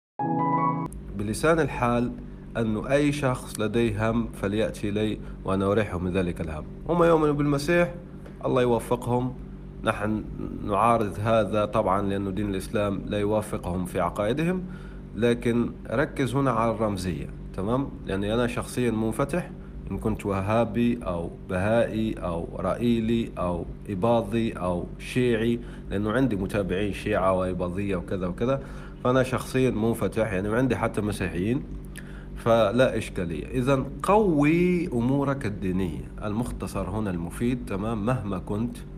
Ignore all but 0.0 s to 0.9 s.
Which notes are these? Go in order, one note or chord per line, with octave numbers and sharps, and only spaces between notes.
C#3 E3 B3 E4 G#5
B5
B5
C#6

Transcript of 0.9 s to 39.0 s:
بلسان الحال أنه أي شخص لديه هم فليأتي إلي وأنا أريحه من ذلك الهم. هم يؤمنوا بالمسيح الله يوفقهم. نحن نعارض هذا طبعا لأنه دين الإسلام لا يوافقهم في عقائدهم. لكن ركز هنا على الرمزية تمام؟ لأني أنا شخصيا منفتح إن كنت وهابي أو بهائي أو رائيلي أو إباضي أو شيعي لأنه عندي متابعين شيعة وإباضية وكذا وكذا فأنا شخصيا منفتح يعني وعندي حتى مسيحيين فلا إشكالية. إذا قوي أمورك الدينية. المختصر هنا المفيد تمام؟ مهما كنت